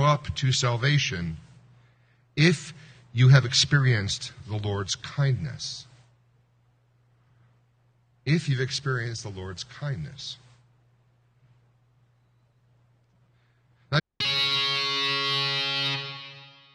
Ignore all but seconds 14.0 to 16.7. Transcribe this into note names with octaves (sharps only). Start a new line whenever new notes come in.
G#4 C#5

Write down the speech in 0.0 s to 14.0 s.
up to salvation, if you have experienced the Lord's kindness. If you've experienced the Lord's kindness. Now,